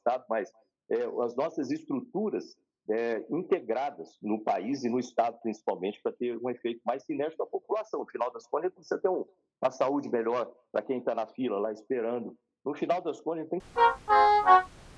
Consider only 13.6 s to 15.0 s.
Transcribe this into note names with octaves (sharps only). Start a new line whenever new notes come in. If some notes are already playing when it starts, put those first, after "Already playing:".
C4 F#4 A#4
C4 F4 G#4
A#3 C#4 F#4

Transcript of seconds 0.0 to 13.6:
estado, mas é, as nossas estruturas é, integradas no país e no estado, principalmente, para ter um efeito mais sinérgico à população. No final das contas, ter um, uma saúde melhor para quem está na fila lá esperando no final das contas, tem